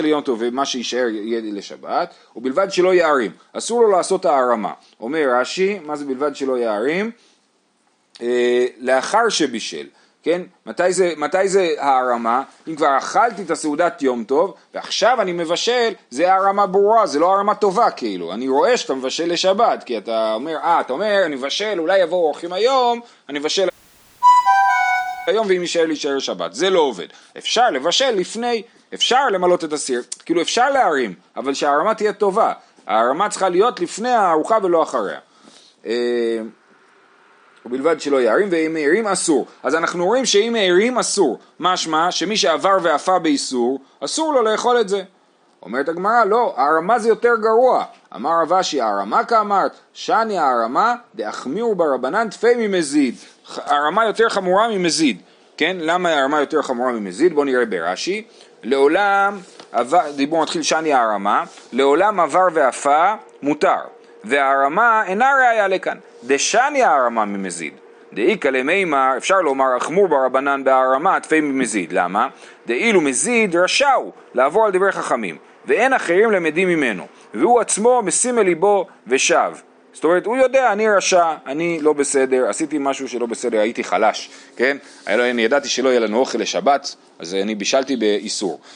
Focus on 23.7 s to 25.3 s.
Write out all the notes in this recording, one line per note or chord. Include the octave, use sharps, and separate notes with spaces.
B5
G5
F#5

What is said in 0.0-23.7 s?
ליום טוב ומה שיישאר יהיה לשבת, ובלבד שלא יערים. אסור לו לעשות הערמה. אומר רש"י, מה זה בלבד שלא יערים? אה, לאחר שבישל, כן? מתי זה, מתי זה הערמה? אם כבר אכלתי את הסעודת יום טוב ועכשיו אני מבשל, זה הערמה ברורה, זה לא הערמה טובה כאילו. אני רואה שאתה מבשל לשבת, כי אתה אומר, אה, אתה אומר, אני מבשל, אולי יבואו אורחים היום, אני מבשל